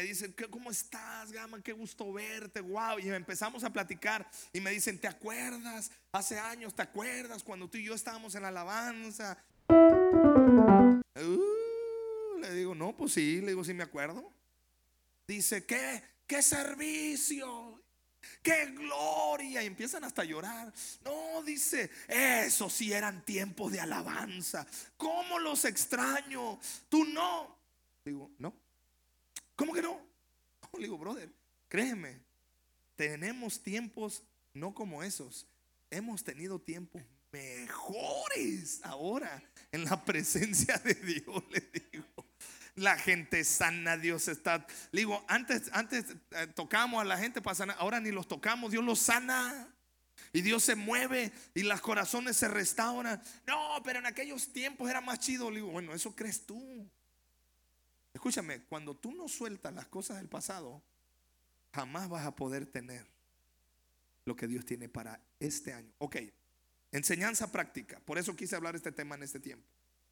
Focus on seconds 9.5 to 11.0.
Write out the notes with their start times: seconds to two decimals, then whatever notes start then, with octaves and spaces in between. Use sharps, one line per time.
9.70 E4
9.92 F#4
10.13 E4
10.24 D4
10.35 C4
10.47 B3
10.57 A3
10.68 G3
10.79 B3